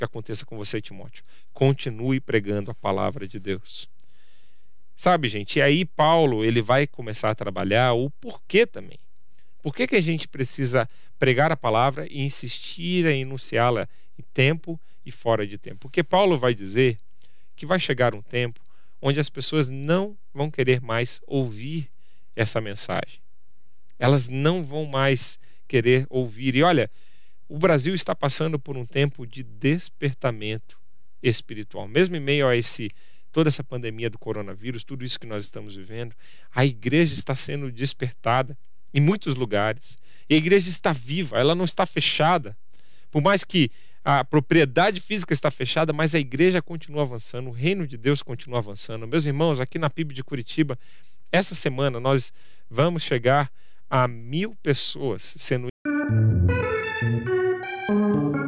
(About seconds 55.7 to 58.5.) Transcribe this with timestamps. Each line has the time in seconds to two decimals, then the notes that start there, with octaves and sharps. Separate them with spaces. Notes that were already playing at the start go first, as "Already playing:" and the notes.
55.85 D4
56.09 A2
56.32 F2
56.49 B4
56.62 A4
56.83 A5
57.02 A#2
57.26 F#4
57.63 G5
57.89 G#3
58.14 D3
58.34 C#4